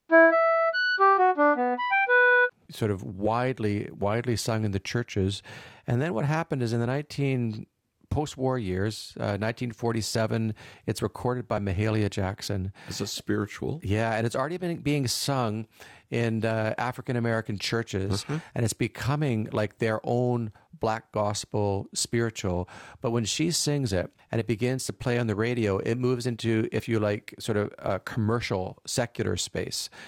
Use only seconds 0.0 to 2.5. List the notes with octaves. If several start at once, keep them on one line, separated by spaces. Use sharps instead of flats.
E4
E5
F#6
G4
F#4
D4
B3
B5
G5
B4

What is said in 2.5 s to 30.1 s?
sort of widely widely sung in the churches. And then what happened is in the 19 post-war years, uh, 1947, it's recorded by Mahalia Jackson as a spiritual. Yeah, and it's already been being sung in uh, African American churches, uh-huh. and it's becoming like their own black gospel spiritual. But when she sings it and it begins to play on the radio, it moves into, if you like, sort of a commercial, secular space.